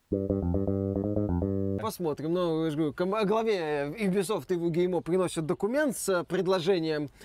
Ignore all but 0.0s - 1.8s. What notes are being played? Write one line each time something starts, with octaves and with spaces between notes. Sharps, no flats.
G2
G2
F2
G2
G2
G2
G#2
G#2
F2
G2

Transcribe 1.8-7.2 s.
А, посмотрим. Ну, я же говорю, ком- главе Ubisoft и WGMO приносят документ с э, предложением